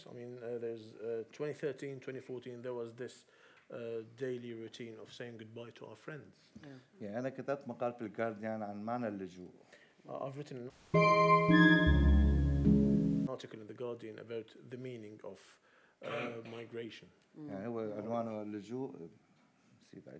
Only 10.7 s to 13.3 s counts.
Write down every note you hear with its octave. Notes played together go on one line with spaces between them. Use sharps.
E3 G#4 D#5 C6 C7 D7
F3 D4 D#4 G#6 A6
C#2
E3 G#3 C#4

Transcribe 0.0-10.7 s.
I mean, uh, there's uh, 2013, 2014, there was this uh, daily routine of saying goodbye to our friends. Yeah. يعني أنا كتبت مقال في الجارديان عن معنى اللجوء Uh, I've written an